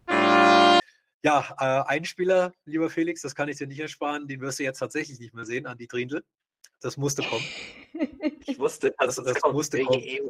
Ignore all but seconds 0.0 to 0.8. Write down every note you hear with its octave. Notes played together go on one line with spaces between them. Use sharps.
A2 G3 D4 F4